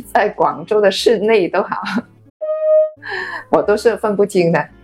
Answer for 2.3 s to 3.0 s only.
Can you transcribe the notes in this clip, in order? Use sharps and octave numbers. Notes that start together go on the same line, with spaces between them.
D#5